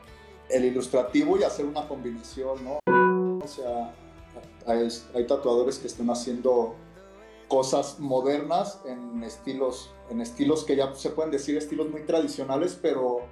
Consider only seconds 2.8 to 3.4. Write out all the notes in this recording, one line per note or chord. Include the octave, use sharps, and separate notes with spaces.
F#3 B4